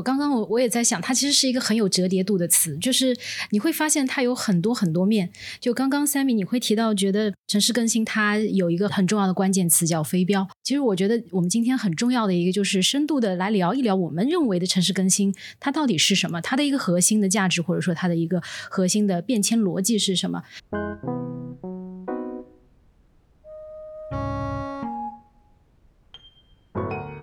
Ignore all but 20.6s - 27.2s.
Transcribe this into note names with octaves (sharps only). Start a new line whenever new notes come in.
F2 G#3 E4 C6 F#6 G6
C3 E3 B3
F#3
B3 C4 D#4 F#4 B4
D#5
E1 C2 G#2 C#4
A#3 G#5
G7
G1 A2 F#3 B3 C#6
D2 A#4 F#5 D#7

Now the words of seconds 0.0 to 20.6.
刚刚我我也在想，它其实是一个很有折叠度的词，就是你会发现它有很多很多面。就刚刚 Sammy 你会提到，觉得城市更新它有一个很重要的关键词叫飞镖。其实我觉得我们今天很重要的一个就是深度的来聊一聊，我们认为的城市更新它到底是什么？它的一个核心的价值，或者说它的一个核心的变迁逻辑是什么？